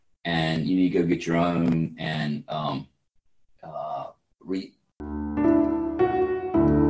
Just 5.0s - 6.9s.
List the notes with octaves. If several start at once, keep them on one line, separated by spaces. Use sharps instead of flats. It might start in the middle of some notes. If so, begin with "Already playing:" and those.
Already playing: D2
D4
E4
F#4
D2 D3 E4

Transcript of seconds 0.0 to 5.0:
and you need to go get your own and um, uh, re-